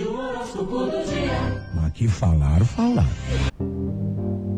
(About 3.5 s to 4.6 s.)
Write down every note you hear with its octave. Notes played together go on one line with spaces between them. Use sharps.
F2 C3 G3 C#4 G4
G#2 D#3 G3
G2 G3 A#3 F4